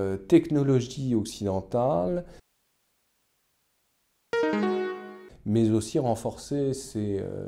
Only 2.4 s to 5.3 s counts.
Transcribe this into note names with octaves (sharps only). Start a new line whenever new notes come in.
A#4
D#4
G#3
F#4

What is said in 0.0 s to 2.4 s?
technologies occidentales,